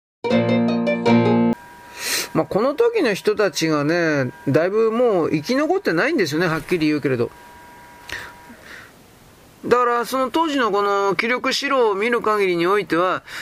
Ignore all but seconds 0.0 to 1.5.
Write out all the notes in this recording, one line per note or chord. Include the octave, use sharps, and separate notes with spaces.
A#4
A#2 F3 A#3 C5
C5
D#5
D5
A#2 F3 A#3 A#4
G#4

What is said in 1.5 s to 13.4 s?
まあ、この時の人たちがね、だいぶもう生き残ってないんですよね、はっきり言うけれど。だから、その当時のこの気力資料を見る限りにおいては、